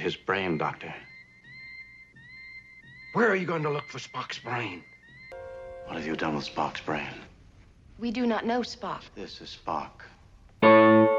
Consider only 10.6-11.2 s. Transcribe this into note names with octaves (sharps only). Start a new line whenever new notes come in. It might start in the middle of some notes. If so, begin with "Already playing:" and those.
A2 A4 C#5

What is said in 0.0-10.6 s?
his brain, Doctor. Where are you going to look for Spock's brain? What have you done with Spock's brain? We do not know Spock. This is Spock.